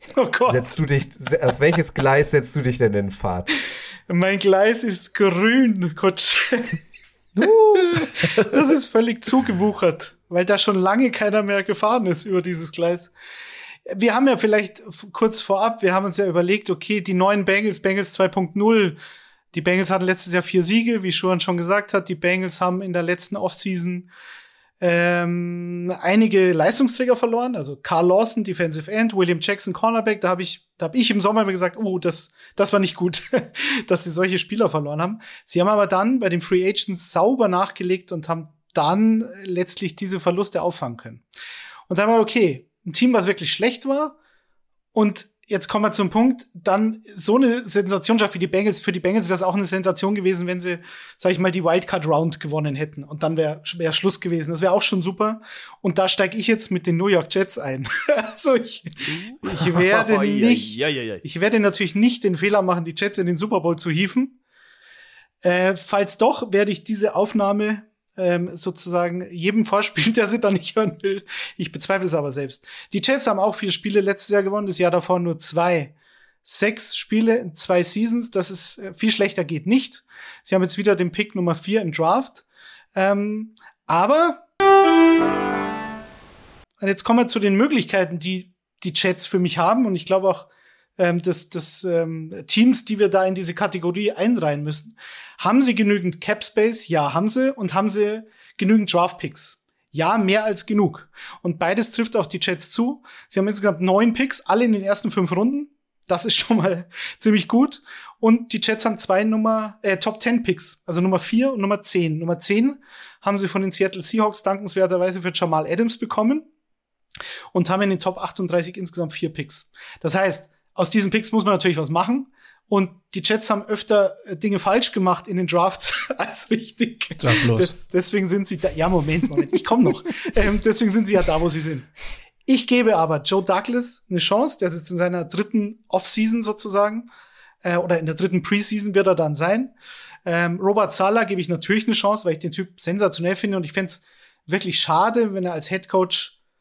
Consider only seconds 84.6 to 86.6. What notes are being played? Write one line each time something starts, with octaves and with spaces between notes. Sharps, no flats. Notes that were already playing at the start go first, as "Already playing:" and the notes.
Already playing: G4
E4
G2 D3 B3
A3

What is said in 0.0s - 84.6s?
Oh. Setzt du dich, auf welches Gleis setzt du dich denn in Fahrt? Mein Gleis ist grün, Coach. das ist völlig zugewuchert, weil da schon lange keiner mehr gefahren ist über dieses Gleis. Wir haben ja vielleicht kurz vorab, wir haben uns ja überlegt, okay, die neuen Bengals, Bengals 2.0, die Bengals hatten letztes Jahr vier Siege, wie Schuhan schon gesagt hat. Die Bengals haben in der letzten Offseason ähm, einige Leistungsträger verloren, also Carl Lawson, Defensive End, William Jackson, Cornerback. Da habe ich, da habe ich im Sommer gesagt, oh, das, das war nicht gut, dass sie solche Spieler verloren haben. Sie haben aber dann bei den Free Agents sauber nachgelegt und haben dann letztlich diese Verluste auffangen können. Und dann war okay, ein Team, was wirklich schlecht war und jetzt kommen wir zum Punkt, dann so eine Sensation schafft wie die Bengals. Für die Bengals wäre es auch eine Sensation gewesen, wenn sie, sag ich mal, die Wildcard Round gewonnen hätten. Und dann wäre wär Schluss gewesen. Das wäre auch schon super. Und da steige ich jetzt mit den New York Jets ein. also ich, ich werde nicht, ich werde natürlich nicht den Fehler machen, die Jets in den Super Bowl zu hieven. Äh, falls doch, werde ich diese Aufnahme ähm, sozusagen jedem vorspielen, der sie dann nicht hören will. Ich bezweifle es aber selbst. Die Jets haben auch vier Spiele letztes Jahr gewonnen, das Jahr davor nur zwei. Sechs Spiele in zwei Seasons, das ist äh, viel schlechter geht nicht. Sie haben jetzt wieder den Pick Nummer vier im Draft. Ähm, aber